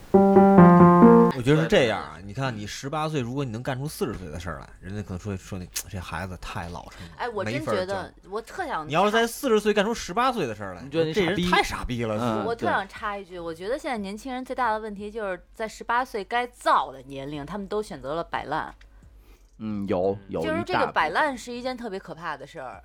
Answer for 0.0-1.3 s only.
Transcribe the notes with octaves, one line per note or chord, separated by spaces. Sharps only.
G3
G3
F3
F3
A#3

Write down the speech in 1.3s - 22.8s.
什么。我觉得是这样啊，你看你十八岁，如果你能干出四十岁的事儿来，人家可能说说你这孩子太老成了，哎，我真觉得我特想你要是在四十岁干出十八岁的事儿来，你觉得你这人太傻逼了，嗯我特想插一句，我觉得现在年轻人最大的问题就是在十八岁该造的年龄，他们都选择了摆烂，嗯，有有就是这个摆烂是一件特别可怕的事儿。